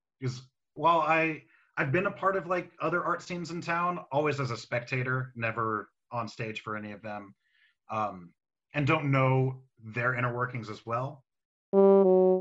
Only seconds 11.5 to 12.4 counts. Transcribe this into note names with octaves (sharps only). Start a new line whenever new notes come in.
G3
F#3